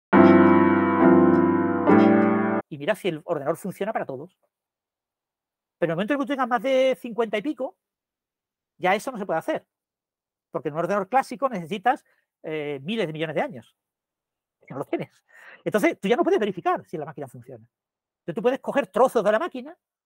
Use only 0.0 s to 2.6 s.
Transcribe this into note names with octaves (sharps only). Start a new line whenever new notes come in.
G2 F3 C4 E4
G2 F3 C4 E4
A2 G3 D4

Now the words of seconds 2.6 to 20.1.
y miras si el ordenador funciona para todos. Pero en el momento en que tú tengas más de 50 y pico, ya eso no se puede hacer. Porque en un ordenador clásico necesitas eh, miles de millones de años. No lo tienes. Entonces, tú ya no puedes verificar si la máquina funciona. Entonces, tú puedes coger trozos de la máquina